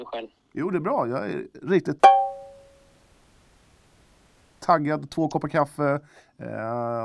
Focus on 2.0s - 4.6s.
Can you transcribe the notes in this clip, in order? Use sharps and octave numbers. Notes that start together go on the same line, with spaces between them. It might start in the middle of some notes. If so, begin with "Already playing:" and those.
C#5 G5